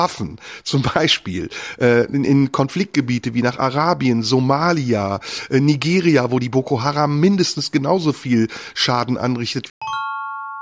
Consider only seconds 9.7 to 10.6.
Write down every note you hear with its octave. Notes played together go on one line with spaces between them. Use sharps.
A5
C#6
F6